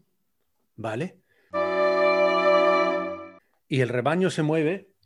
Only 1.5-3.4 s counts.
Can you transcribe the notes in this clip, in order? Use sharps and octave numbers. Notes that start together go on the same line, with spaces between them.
F#2 E4 D5